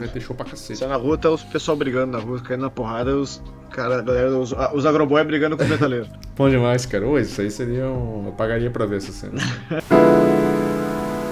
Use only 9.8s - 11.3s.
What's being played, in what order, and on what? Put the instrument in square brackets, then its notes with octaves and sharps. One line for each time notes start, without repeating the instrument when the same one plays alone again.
[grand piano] D3 F3 G#3 B3 E4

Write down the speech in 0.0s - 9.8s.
vai ter show pra cacete. Você na rua tá os pessoal brigando na rua, caindo na porrada, os cara, galera, os, os agroboy brigando com o metaleiro. Bom demais, cara. Oi, isso aí seria uma pagaria pra ver essa cena.